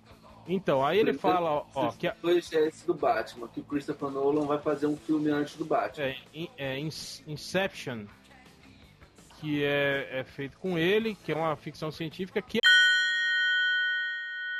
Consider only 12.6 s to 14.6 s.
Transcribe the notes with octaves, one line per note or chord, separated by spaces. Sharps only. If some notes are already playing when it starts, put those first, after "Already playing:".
F#6 A#6 G7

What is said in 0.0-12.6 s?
Então, aí ele fala, ó, que a, Dois é esse do Batman, que o Christopher Nolan vai fazer um filme antes do Batman. é, é Inception, que é, é feito com ele, que é uma ficção científica, que